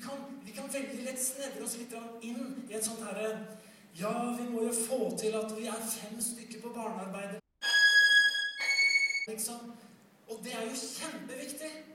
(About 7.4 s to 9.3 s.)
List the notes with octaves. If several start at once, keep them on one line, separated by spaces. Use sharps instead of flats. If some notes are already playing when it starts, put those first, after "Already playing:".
G#6
C#7